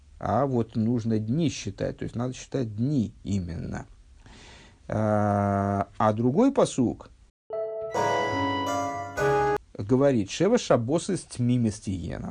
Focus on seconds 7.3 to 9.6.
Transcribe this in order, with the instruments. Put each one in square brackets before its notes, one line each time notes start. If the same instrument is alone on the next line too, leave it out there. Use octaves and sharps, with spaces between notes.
[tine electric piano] A4 E5
[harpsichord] A2 D3 G#3 [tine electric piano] B4 F5 A#5 [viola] B5
[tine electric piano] G2 C#4
[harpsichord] D5 F5
[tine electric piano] B1 C#3 [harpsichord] D4 D#4 B4 [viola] G#4